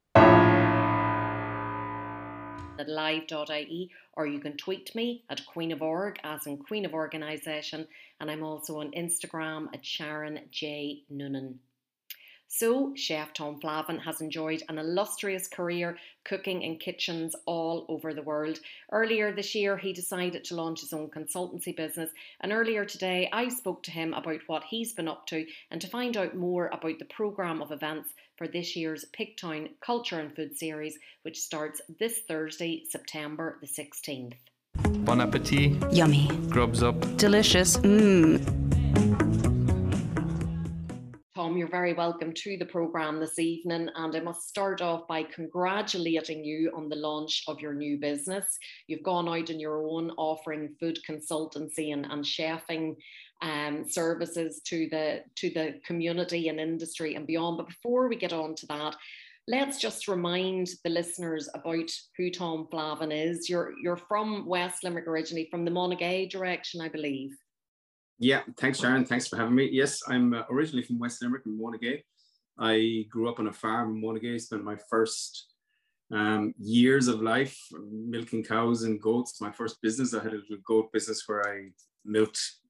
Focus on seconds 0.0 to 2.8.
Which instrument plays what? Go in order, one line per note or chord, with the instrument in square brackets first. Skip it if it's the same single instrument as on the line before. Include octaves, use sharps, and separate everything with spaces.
[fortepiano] A#1 A2 F4 C#5 E5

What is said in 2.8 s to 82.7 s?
at live.ie or you can tweet me at Queen of Org, as in Queen of Organisation, and I'm also on Instagram at Sharon J. Noonan. So, Chef Tom Flavin has enjoyed an illustrious career cooking in kitchens all over the world. Earlier this year, he decided to launch his own consultancy business, and earlier today, I spoke to him about what he's been up to and to find out more about the programme of events for this year's Pigtown Culture and Food Series, which starts this Thursday, September the 16th. Bon appetit. Yummy. Grubs up. Delicious. Mmm. Tom, you're very welcome to the programme this evening. And I must start off by congratulating you on the launch of your new business. You've gone out on your own offering food consultancy and, and chefing um, services to the, to the community and industry and beyond. But before we get on to that, let's just remind the listeners about who Tom Flavin is. You're, you're from West Limerick originally, from the Monagea direction, I believe. Yeah, thanks, Sharon. Thanks for having me. Yes, I'm uh, originally from West Limerick in Monagea. I grew up on a farm in Monagea, spent my first um, years of life milking cows and goats. My first business, I had a little goat business where I milked